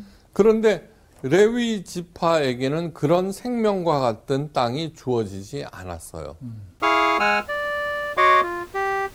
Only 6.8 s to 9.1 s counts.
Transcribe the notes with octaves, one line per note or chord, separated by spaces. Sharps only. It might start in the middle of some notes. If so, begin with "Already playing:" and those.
E4 G#4 F5 C#6 D#6 F6
G#3 F#5 G#5 E6 F6
D5
F#4 C#5 D#5 F#5 C6 D6
F4
G4